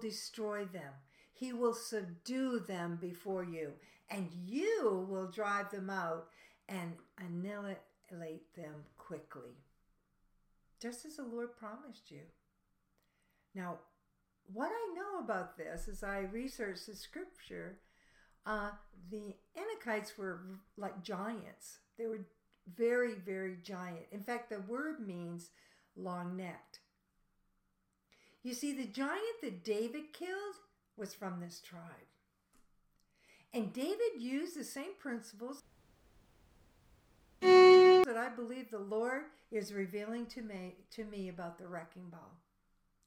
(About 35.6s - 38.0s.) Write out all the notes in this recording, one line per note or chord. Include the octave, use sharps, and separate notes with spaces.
F#4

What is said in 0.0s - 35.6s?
destroy them. He will subdue them before you, and you will drive them out and annihilate them quickly. Just as the Lord promised you. Now, what I know about this as I researched the scripture, uh, the Anakites were like giants. They were very, very giant. In fact, the word means long necked. You see, the giant that David killed was from this tribe. And David used the same principles